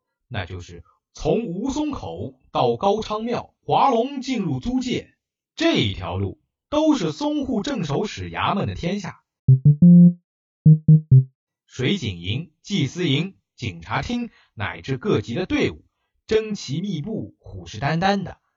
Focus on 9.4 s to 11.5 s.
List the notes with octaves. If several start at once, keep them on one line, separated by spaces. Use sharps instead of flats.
C3
D3
F3
D#3
D#3
C3